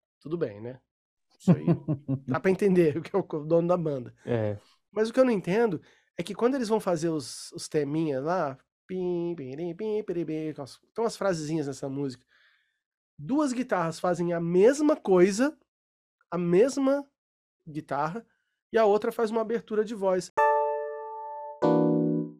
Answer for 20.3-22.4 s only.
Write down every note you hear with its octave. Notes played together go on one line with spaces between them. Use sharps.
A4 D5 A5
E3 A#3 D4 F#4 B4